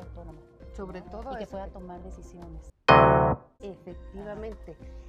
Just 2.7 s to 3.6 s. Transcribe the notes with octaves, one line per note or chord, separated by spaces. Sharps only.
D2 C3 E3 F#3 D#5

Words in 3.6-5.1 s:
Efectivamente